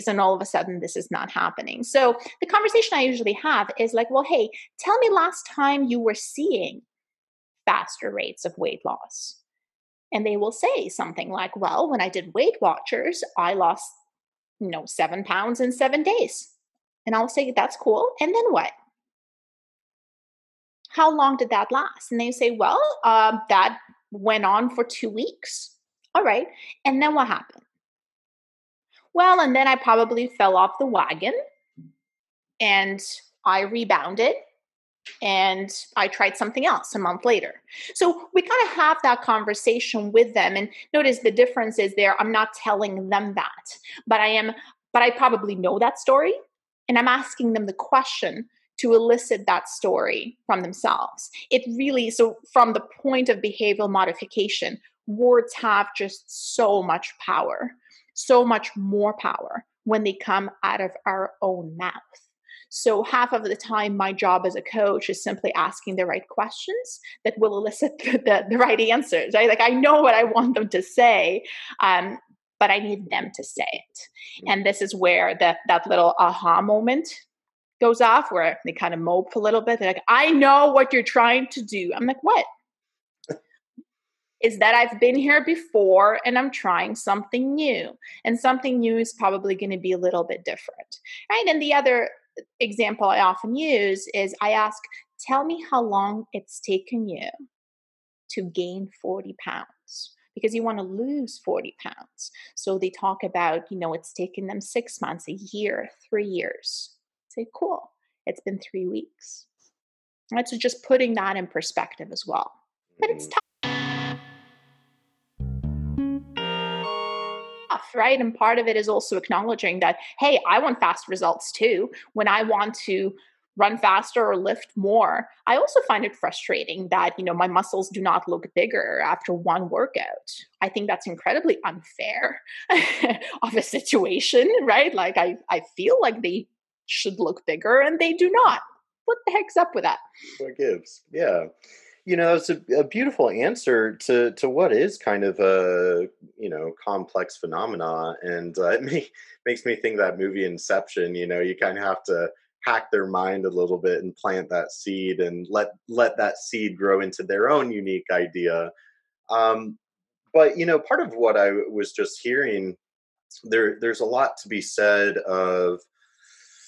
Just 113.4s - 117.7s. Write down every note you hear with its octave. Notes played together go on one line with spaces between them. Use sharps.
C#3 B3
C2
D2
C#4
C2 C3 F3 A#4
G#3 C#6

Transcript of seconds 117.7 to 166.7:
tough, right? And part of it is also acknowledging that, hey, I want fast results too. When I want to run faster or lift more, I also find it frustrating that, you know, my muscles do not look bigger after one workout. I think that's incredibly unfair of a situation, right? Like I, I feel like they should look bigger and they do not what the heck's up with that? What gives? Yeah. you know, it's a, a, beautiful answer to to what is kind of a you know complex phenomena, and uh, it may, makes me think that movie Inception. You know, you kind of have to hack their mind a little bit and plant that seed and let let that seed grow into their own unique idea. Um, but you know, part of what I was just hearing there, there's a lot to be said of